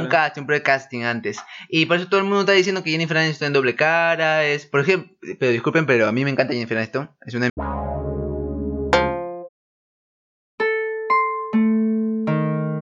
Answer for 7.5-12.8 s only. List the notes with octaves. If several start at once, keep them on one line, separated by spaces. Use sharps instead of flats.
D2 C#3 G#3
F3
A4
C6
A3
D#3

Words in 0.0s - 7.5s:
un casting, un pre-casting antes. Y por eso todo el mundo está diciendo que Jennifer Aniston está en doble cara, es, por ejemplo, pero disculpen, pero a mí me encanta Jennifer Aniston, es una de